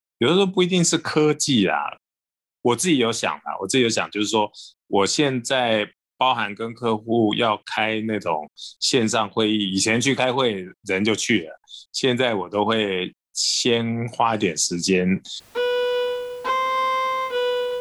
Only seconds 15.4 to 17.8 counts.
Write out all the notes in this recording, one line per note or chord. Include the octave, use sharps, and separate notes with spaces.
B4
C5
B4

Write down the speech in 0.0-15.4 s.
有的时候不一定是科技啦，我自己有想啊，我自己有想，就是说，我现在包含跟客户要开那种线上会议，以前去开会人就去了，现在我都会先花点时间，